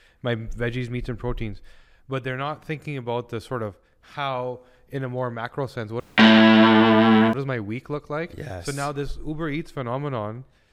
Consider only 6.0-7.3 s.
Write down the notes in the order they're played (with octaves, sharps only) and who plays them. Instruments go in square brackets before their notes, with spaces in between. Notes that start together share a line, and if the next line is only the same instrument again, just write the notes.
[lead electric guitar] A2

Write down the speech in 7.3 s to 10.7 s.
does my week look like Yes. so now this uber eats phenomenon